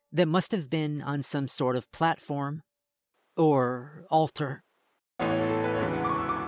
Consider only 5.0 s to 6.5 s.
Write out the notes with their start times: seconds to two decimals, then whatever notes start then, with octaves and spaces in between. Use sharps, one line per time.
5.19 A1 A2 E3 B3 C#5
5.30 C#5
5.39 A4
5.50 A4
5.64 B4
5.74 C#5
5.79 E1 D2 C#3 E3 B4
5.93 F#5
6.05 D6
6.09 C#6
6.18 E6
6.29 D6